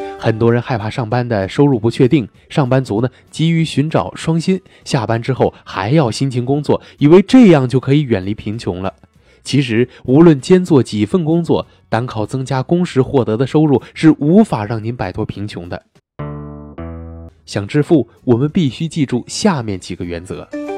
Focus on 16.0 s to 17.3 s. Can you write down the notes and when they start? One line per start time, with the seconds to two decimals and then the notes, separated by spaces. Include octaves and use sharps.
16.19 D2 D3
16.78 E2 E3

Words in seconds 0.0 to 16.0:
很多人害怕上班的收入不确定，上班族呢急于寻找双薪，下班之后还要辛勤工作，以为这样就可以远离贫穷了。其实，无论兼做几份工作，单靠增加工时获得的收入是无法让您摆脱贫穷的。